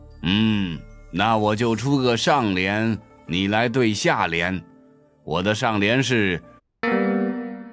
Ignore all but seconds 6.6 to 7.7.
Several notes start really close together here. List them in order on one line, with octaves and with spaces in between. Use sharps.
A#3 B3 G3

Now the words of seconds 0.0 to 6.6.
：“嗯，那我就出个上联，你来对下联。我的上联是